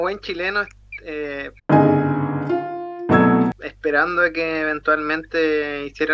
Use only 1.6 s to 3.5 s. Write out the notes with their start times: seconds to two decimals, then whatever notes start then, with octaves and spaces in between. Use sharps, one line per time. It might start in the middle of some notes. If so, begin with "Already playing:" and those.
1.69 G1 G#2 C#3 G#4 D#5 G#5
2.49 F4
3.09 C2 B2 F#3 A3 E6 G#6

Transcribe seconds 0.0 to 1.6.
buen chileno, eh,